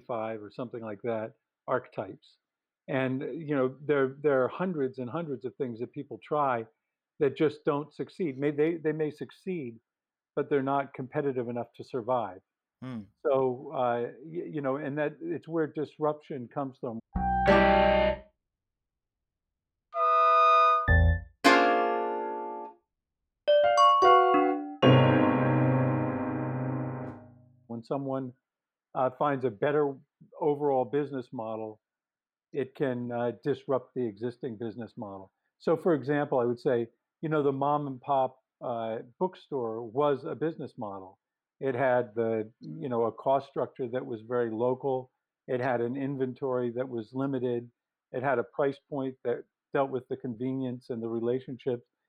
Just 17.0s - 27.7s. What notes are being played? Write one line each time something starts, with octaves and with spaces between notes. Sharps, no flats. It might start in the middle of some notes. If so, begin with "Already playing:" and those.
B1 F#3 G5
G3 E4 G4 C#5 D#5 A5
B4 E5 D#6
A1 E2 A6
A#3 C#4 D4 F4 G#4 C5
D5
F5
C#6
F#4 B4 F5 C#6
D4
G1 G#2 C3 C5 C#5 F7